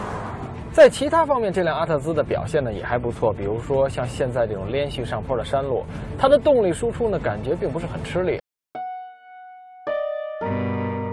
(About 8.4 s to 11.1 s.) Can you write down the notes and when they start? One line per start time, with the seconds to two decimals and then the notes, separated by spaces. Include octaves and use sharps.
8.75 F#5
9.87 D5 D#5
10.41 G2 B2 A#4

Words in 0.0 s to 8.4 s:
在其他方面，这辆阿特兹的表现呢也还不错。比如说像现在这种连续上坡的山路，它的动力输出呢感觉并不是很吃力。